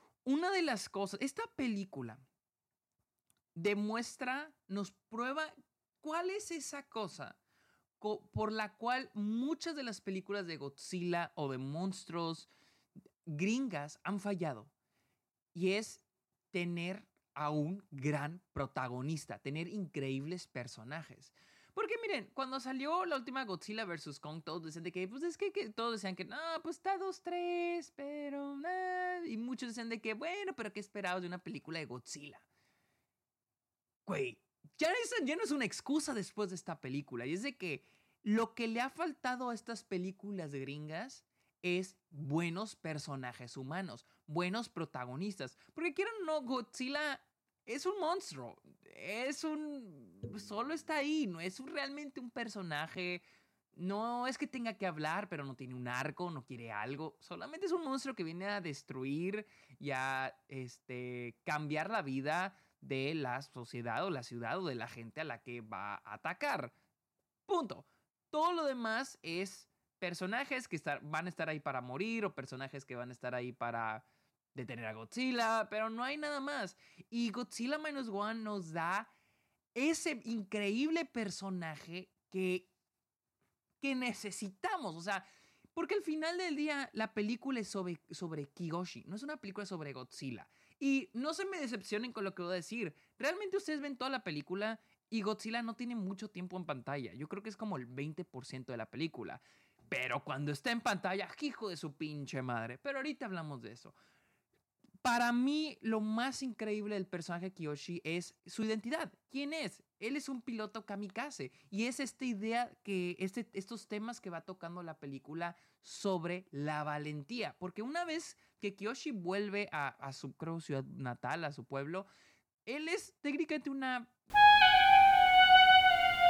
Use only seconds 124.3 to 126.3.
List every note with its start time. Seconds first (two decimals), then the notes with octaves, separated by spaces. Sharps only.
124.34 G#5
124.62 F#5
124.74 G5
125.12 F#5
125.90 F5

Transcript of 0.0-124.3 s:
una de las cosas, esta película demuestra, nos prueba cuál es esa cosa por la cual muchas de las películas de Godzilla o de monstruos gringas han fallado. Y es tener a un gran protagonista, tener increíbles personajes. Porque miren, cuando salió la última Godzilla vs. Kong, todos decían de que, pues es que, todos decían que, no, pues está 2-3, pero nada. Y muchos decían de que, bueno, pero ¿qué esperabas de una película de Godzilla? Güey, ya, ya no es una excusa después de esta película. Y es de que lo que le ha faltado a estas películas gringas es buenos personajes humanos, buenos protagonistas. Porque quieran o no, Godzilla es un monstruo. Es un. Solo está ahí. No es realmente un personaje. No es que tenga que hablar, pero no tiene un arco, no quiere algo. Solamente es un monstruo que viene a destruir y a este, cambiar la vida de la sociedad o la ciudad o de la gente a la que va a atacar. Punto. Todo lo demás es personajes que van a estar ahí para morir o personajes que van a estar ahí para detener a Godzilla, pero no hay nada más. Y Godzilla Minus One nos da ese increíble personaje que, que necesitamos. O sea, porque al final del día la película es sobre, sobre no es una película sobre Godzilla. Y no se me decepcionen con lo que voy a decir. Realmente ustedes ven toda la película y Godzilla no tiene mucho tiempo en pantalla. Yo creo que es como el 20% de la película. Pero cuando está en pantalla, hijo de su pinche madre. Pero ahorita hablamos de eso. Para mí, lo más increíble del personaje Kiyoshi es su identidad. ¿Quién es? Él es un piloto kamikaze. Y es esta idea que, este, estos temas que va tocando la película sobre la valentía. Porque una vez que Kiyoshi vuelve a, su ciudad natal, a su pueblo, él es técnicamente una.